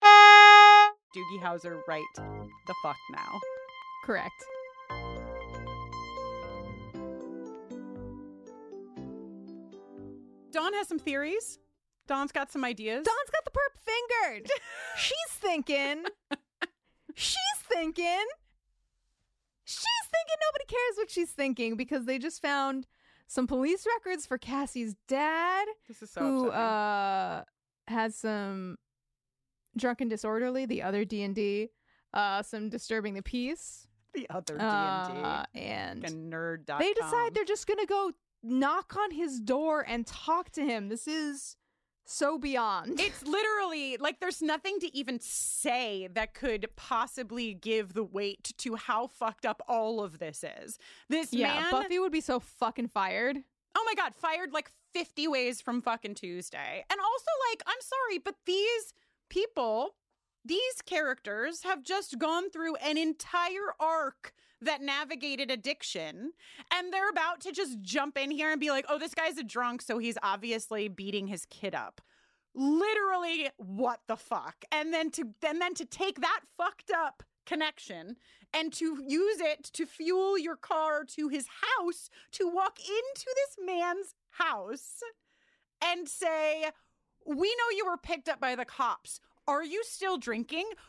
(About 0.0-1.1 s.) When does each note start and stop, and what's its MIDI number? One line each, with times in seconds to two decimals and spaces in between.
0.04 0.83 68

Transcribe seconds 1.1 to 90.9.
Doogie Howser right the fuck now. Correct. Dawn has some theories. Dawn's got some ideas. Dawn's got the perp fingered. She's thinking. She's thinking. Thinking nobody cares what she's thinking because they just found some police records for Cassie's dad, this is so who uh has some drunken disorderly, the other D and D, uh, some disturbing the peace, the other D&D. uh, and Fucking nerd.com. they decide they're just gonna go knock on his door and talk to him. This is so beyond. It's literally like there's nothing to even say that could possibly give the weight to how fucked up all of this is. This yeah, man, Buffy would be so fucking fired. oh my god, fired like 50 ways from fucking Tuesday. And also like I'm sorry, but these people these characters have just gone through an entire arc that navigated addiction, and they're about to just jump in here and be like, oh, this guy's a drunk, so he's obviously beating his kid up. Literally, what the fuck? And then to and then to take that fucked up connection and to use it to fuel your car to his house to walk into this man's house and say, We know you were picked up by the cops. Are you still drinking?